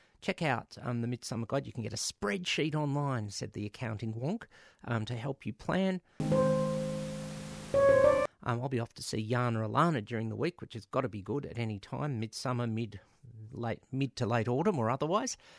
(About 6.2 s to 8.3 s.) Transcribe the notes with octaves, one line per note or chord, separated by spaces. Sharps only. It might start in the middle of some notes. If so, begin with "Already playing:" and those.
Already playing: D#3 G#3 C4
C5
C#5
C5
D5